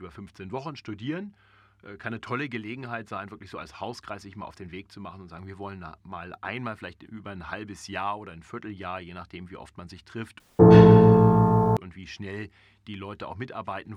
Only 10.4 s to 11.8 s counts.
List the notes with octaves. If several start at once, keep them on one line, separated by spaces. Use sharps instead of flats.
A#1 A2 F3 A3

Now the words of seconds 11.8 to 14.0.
und wie schnell die Leute auch mitarbeiten